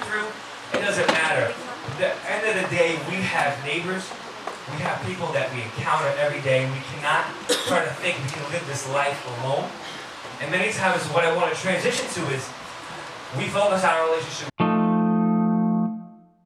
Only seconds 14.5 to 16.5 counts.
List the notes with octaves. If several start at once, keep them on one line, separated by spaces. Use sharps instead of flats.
F3 A3 D#4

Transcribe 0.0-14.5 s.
through. It doesn't matter. At the end of the day, we have neighbors, we have people that we encounter every day. We cannot try to think we can live this life alone. And many times, what I want to transition to is we focus on our relationship